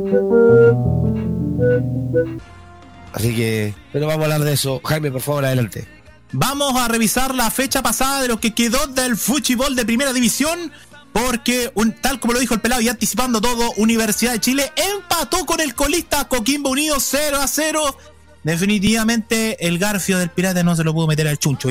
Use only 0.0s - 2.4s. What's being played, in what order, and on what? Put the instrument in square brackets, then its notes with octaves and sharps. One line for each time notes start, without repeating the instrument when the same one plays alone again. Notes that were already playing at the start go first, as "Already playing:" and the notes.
Already playing: [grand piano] G3
[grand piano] G3 [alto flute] B4
[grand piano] A#3 [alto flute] A#4
[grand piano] B2
B2
E2
A3
F3
D3
[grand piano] B2 [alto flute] B4
[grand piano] C4
C4
[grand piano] E4 [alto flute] B4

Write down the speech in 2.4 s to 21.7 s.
Así que, pero vamos a hablar de eso. Jaime, por favor, adelante. Vamos a revisar la fecha pasada de lo que quedó del fútbol de primera división. Porque, un- tal como lo dijo el pelado y anticipando todo, Universidad de Chile empató con el colista Coquimbo Unido 0 a 0. Definitivamente el garfio del pirata no se lo pudo meter al chuncho.